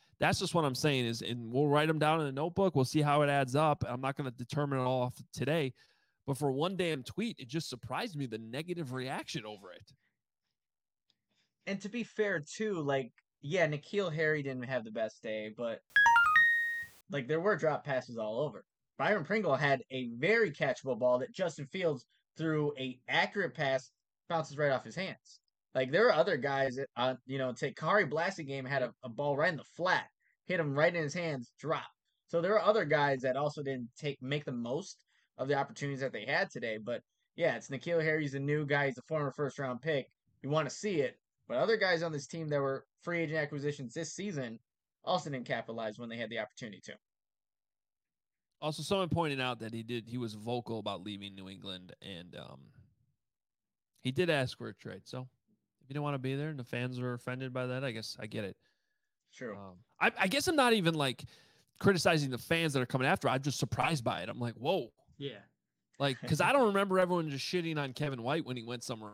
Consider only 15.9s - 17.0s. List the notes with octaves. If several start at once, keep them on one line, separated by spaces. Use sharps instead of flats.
G#6
A#5
F6
D#6
A#6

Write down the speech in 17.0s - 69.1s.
like there were drop passes all over Byron Pringle had a very catchable ball that Justin Fields threw a accurate pass bounces right off his hands. Like there are other guys that, uh, you know, take Khari Blasingame had a, a ball right in the flat, hit him right in his hands, drop. So there are other guys that also didn't take make the most of the opportunities that they had today. But yeah, it's N'Keal Harry's a new guy. He's a former first round pick. You want to see it. But other guys on this team that were free agent acquisitions this season also didn't capitalize when they had the opportunity to. Also, someone pointed out that he did he was vocal about leaving New England, and um, he did ask for a trade. So if you didn't want to be there, and the fans were offended by that, I guess I get it. True. Um, I, I guess I'm not even like criticizing the fans that are coming after. I'm just surprised by it. I'm like, whoa. Yeah. Like, because I don't remember everyone just shitting on Kevin White when he went somewhere